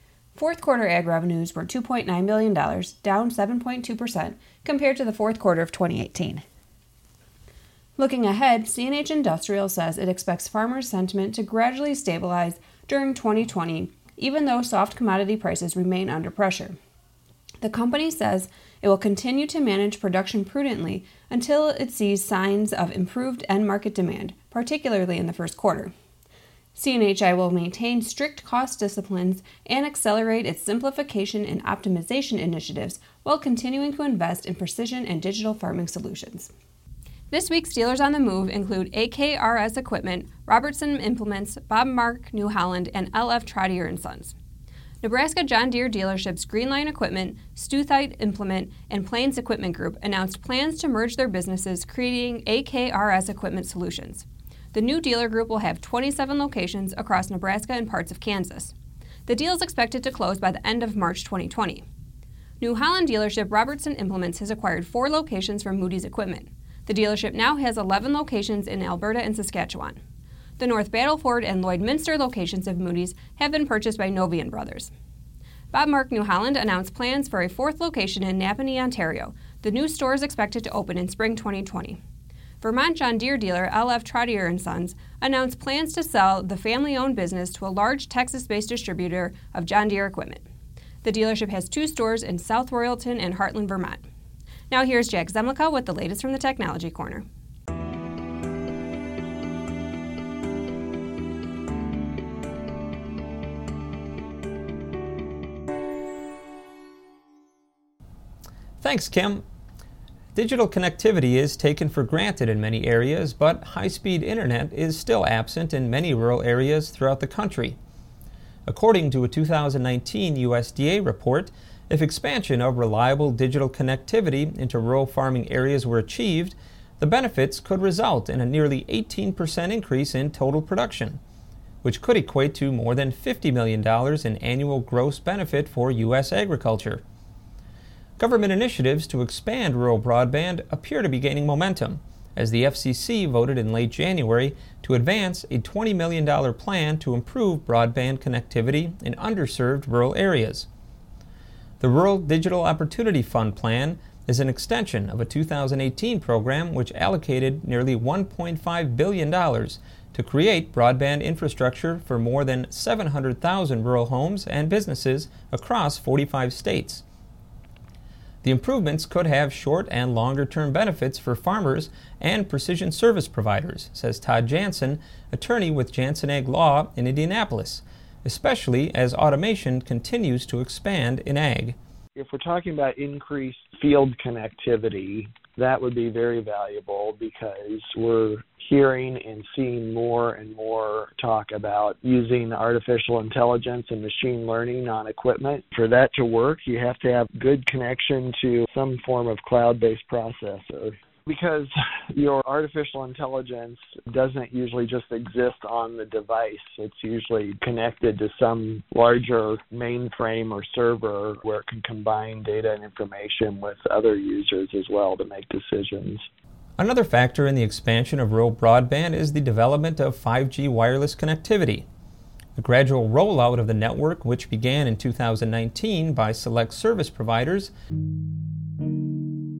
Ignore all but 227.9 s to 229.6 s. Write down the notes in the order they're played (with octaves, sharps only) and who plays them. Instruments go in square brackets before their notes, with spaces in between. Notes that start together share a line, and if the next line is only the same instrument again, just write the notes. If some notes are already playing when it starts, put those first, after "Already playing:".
Already playing: [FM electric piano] G2 D#3 G3
D3 F#3 A#3 D#4